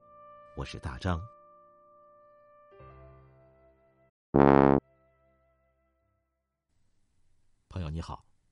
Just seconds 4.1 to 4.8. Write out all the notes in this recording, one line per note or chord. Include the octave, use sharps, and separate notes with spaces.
C#2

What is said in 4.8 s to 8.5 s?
朋友你好，